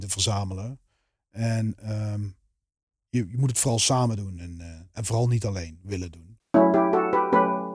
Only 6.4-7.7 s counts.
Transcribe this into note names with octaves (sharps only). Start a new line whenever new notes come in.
F#3 A3 C#4 E4
E4 G4
F#4 A4
G4 B4
F#3 A3 C#4 G4 B4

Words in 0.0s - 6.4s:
te verzamelen. En ehm, je, je moet het vooral samen doen en, eh, en vooral niet alleen willen doen.